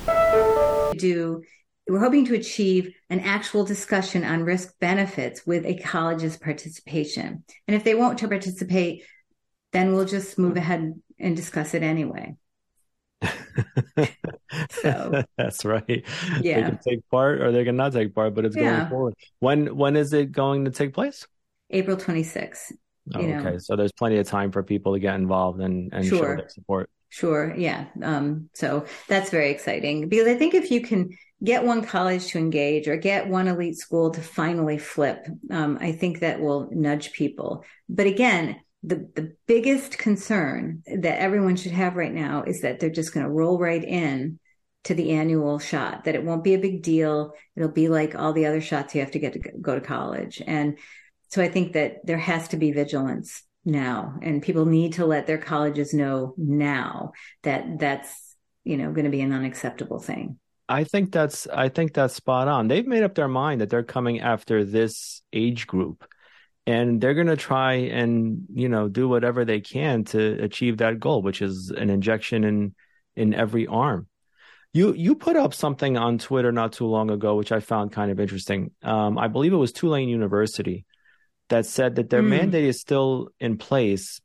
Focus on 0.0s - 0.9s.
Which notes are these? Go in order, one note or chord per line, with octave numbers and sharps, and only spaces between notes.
E5
A4
D5